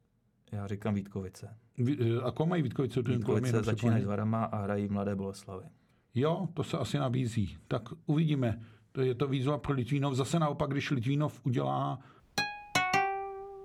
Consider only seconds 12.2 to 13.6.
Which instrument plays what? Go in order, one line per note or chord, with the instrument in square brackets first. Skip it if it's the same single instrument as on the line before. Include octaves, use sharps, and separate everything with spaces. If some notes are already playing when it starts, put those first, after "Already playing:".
[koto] G#5
F#4
G4